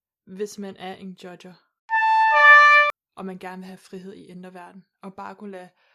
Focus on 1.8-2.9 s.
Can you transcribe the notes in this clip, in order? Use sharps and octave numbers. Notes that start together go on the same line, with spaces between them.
A5
D5